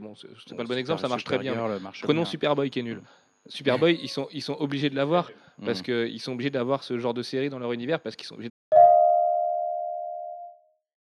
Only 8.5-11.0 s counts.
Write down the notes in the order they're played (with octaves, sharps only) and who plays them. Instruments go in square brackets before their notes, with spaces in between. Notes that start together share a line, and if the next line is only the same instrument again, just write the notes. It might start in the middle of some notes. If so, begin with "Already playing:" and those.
[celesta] D#5 F5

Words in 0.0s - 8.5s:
Bon, c'est c'est pas le bon exemple, ça marche très bien. Marche Prenons bien. Superboy qui est nul. Superboy, ils sont, ils sont obligés de l'avoir parce Mm. qu'ils sont obligés d'avoir ce genre de série dans leur univers parce qu'ils sont obligés